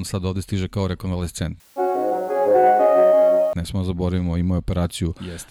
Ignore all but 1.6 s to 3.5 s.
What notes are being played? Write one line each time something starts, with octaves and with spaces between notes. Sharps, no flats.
C#4 F#4
G#2
F#3
C#4 G#4
G#2
F#4
G#2
C#4 D#5
F#3
C#4
F#3